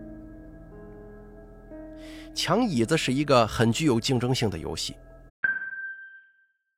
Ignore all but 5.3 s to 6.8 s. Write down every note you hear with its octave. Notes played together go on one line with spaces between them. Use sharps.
G6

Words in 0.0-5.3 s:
抢椅子是一个很具有竞争性的游戏，